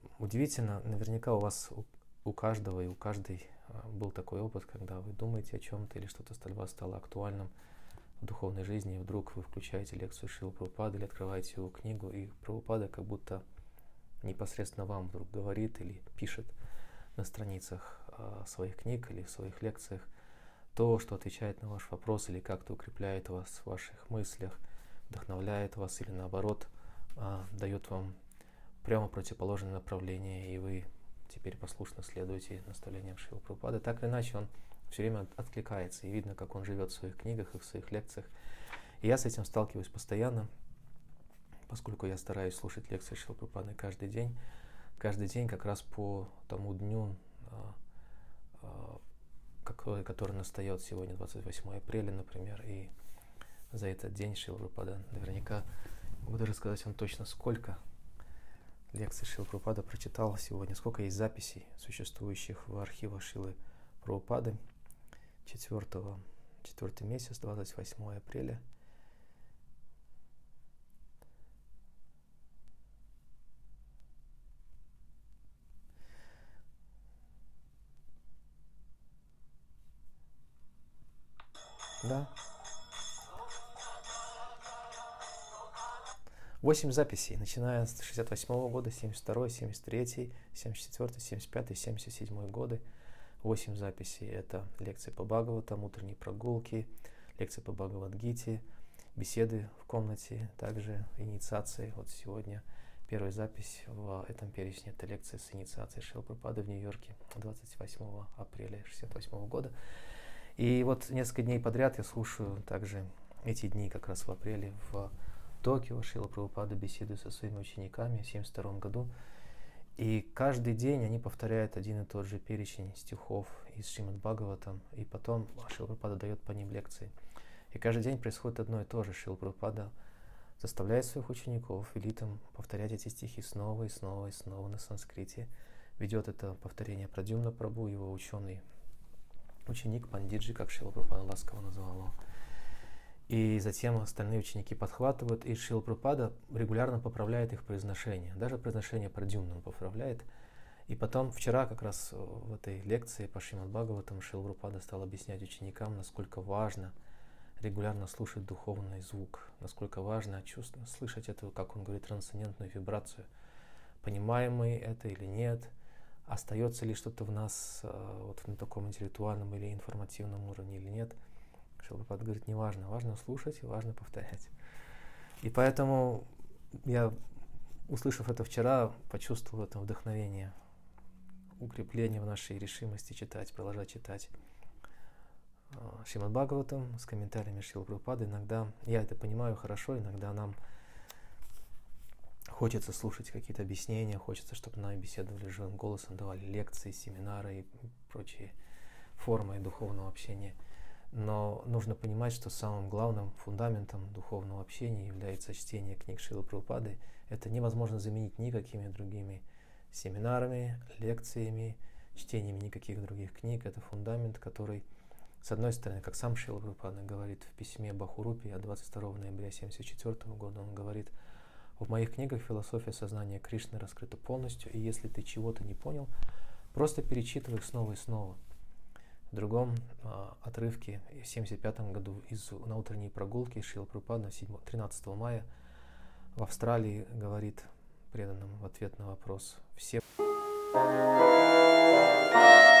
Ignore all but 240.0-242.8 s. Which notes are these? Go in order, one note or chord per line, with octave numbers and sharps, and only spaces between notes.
G#4
C3 D#4
E3 B4 F5
C3 D#3 G3 F#5
D3 A#3 D#4 F4 D5 E5 F#5 A#6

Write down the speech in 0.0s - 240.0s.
удивительно, наверняка у вас, у каждого и у каждой а, был такой опыт, когда вы думаете о чем-то или что-то для стало актуальным в духовной жизни, и вдруг вы включаете лекцию Шилы Прабхупады или открываете его книгу, и Прабхупада как будто непосредственно вам вдруг говорит или пишет на страницах своих книг или в своих лекциях– то, что отвечает на ваш вопрос или как-то укрепляет вас в ваших мыслях, вдохновляет вас или наоборот а, дает вам прямо противоположное направление, и вы теперь послушно следуете наставлениям Шива Прабхупады. Так или иначе, он все время откликается, и видно, как он живет в своих книгах и в своих лекциях. И я с этим сталкиваюсь постоянно, поскольку я стараюсь слушать лекции Шила Прабхупады каждый день. Каждый день как раз по тому дню, а, а, какой, который настает сегодня, 28 апреля, например, и за этот день Шил Рупада наверняка, могу даже сказать вам точно сколько лекций Шил Прупада прочитал сегодня, сколько есть записей, существующих в архивах Шилы Прабхупады. 4, 4 месяц, 28 апреля– Да. Восемь записей, начиная с 68 года, 72, 73, 74, 75, 77 годы. Восемь записей. Это лекции по Бхагаватам, утренние прогулки, лекции по Бхагавадгите, беседы в комнате, также инициации. Вот сегодня первая запись в этом перечне– это лекция с инициацией Шилпрапады в Нью-Йорке 28 апреля 68 года. И вот несколько дней подряд я слушаю также эти дни, как раз в апреле, в Токио Шила Прабхупада беседую со своими учениками в 1972 году. И каждый день они повторяют один и тот же перечень стихов из Шримад Бхагаватам, и потом Шила Прабхупада дает по ним лекции. И каждый день происходит одно и то же. Шила Прабхупада заставляет своих учеников, велит им повторять эти стихи снова и снова и снова на санскрите. Ведет это повторение Прадюмна Прабу, его ученый ученик Пандиджи, как Шила Прабхупада ласково называл его. И затем остальные ученики подхватывают, и Шила Прабхупада регулярно поправляет их произношение. Даже произношение Прадюмна он поправляет. И потом, вчера как раз в этой лекции по Шримад Бхагаватам Шила Прабхупада стал объяснять ученикам, насколько важно регулярно слушать духовный звук, насколько важно чувствовать, слышать эту, как он говорит, трансцендентную вибрацию. Понимаем мы это или нет– остается ли что-то в нас э, вот на таком интеллектуальном или информативном уровне или нет. Шилапрапада говорит, не важно, важно слушать важно повторять. И поэтому я, услышав это вчера, почувствовал это вдохновение, укрепление в нашей решимости читать, продолжать читать. А, Шримад Бхагаватам с комментариями Шрила Прабхупады. Иногда, я это понимаю хорошо, иногда нам хочется слушать какие-то объяснения, хочется, чтобы нами беседовали живым голосом, давали лекции, семинары и прочие формы духовного общения. Но нужно понимать, что самым главным фундаментом духовного общения является чтение книг Шилы Прабхупады. Это невозможно заменить никакими другими семинарами, лекциями, чтениями никаких других книг. Это фундамент, который, с одной стороны, как сам Шила Прабхупада говорит в письме Бахурупи от 22 ноября 1974 года, он говорит, в моих книгах философия сознания Кришны раскрыта полностью, и если ты чего-то не понял, просто перечитывай их снова и снова– в другом а, отрывке, в 1975 году, из, на утренней прогулке Шила Прупада 13 мая в Австралии говорит преданным в ответ на вопрос. Все